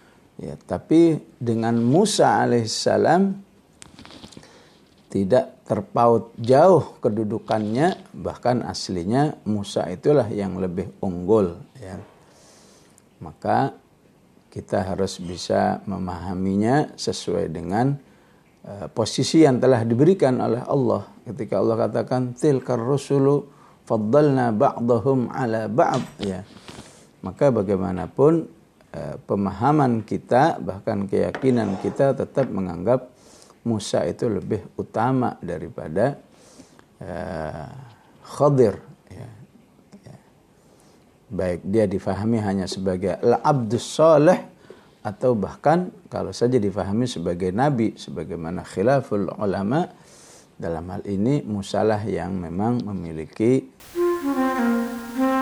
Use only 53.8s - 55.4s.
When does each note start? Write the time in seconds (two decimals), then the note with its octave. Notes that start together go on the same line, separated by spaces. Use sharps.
53.95 F4
54.22 C#4
54.35 C4
54.55 C4
54.59 A#3
55.16 C4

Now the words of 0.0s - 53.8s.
ya tapi dengan Musa alaihissalam tidak terpaut jauh kedudukannya bahkan aslinya Musa itulah yang lebih unggul ya. Maka kita harus bisa memahaminya sesuai dengan uh, posisi yang telah diberikan oleh Allah. Ketika Allah katakan tilkar rusulu faddalna ba'dahum ala ba'd. Ya. Maka bagaimanapun uh, pemahaman kita bahkan keyakinan kita tetap menganggap Musa itu lebih utama daripada uh, Khadir baik dia difahami hanya sebagai al-abdus atau bahkan kalau saja difahami sebagai nabi sebagaimana khilaful ulama dalam hal ini musalah yang memang memiliki